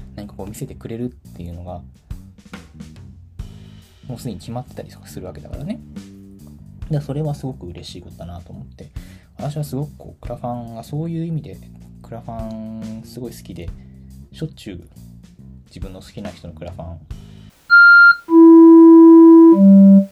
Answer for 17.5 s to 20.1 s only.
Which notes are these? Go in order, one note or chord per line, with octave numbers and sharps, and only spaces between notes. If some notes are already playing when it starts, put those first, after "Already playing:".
F6
E4
G3